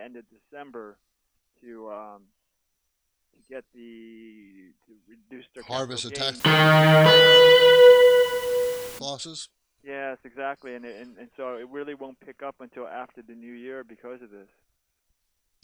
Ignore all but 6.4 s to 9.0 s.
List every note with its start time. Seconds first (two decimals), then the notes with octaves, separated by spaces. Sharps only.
6.46 D#3
7.06 B4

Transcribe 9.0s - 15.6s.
losses. Yes, exactly, and, and and so it really won't pick up until after the new year because of this.